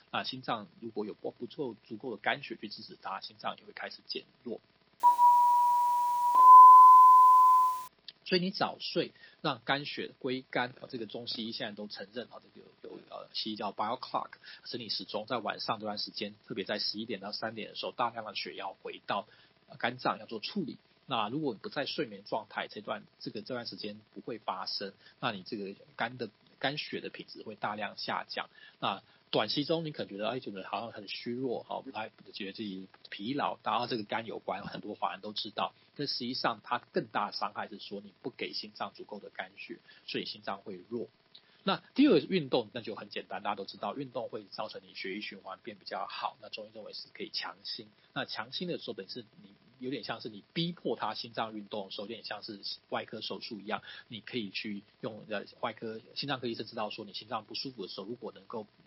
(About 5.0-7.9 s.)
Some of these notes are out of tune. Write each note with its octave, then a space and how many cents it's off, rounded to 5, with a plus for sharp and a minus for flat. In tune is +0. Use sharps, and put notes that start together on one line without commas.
B5 -30
B5 +45